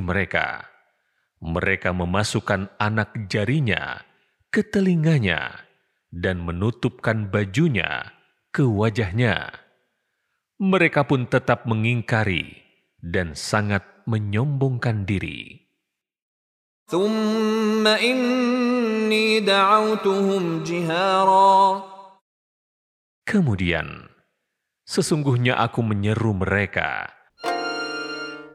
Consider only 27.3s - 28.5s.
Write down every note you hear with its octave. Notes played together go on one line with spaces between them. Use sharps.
D3 C4 D#4 F4 A#4 F5 F#5 F6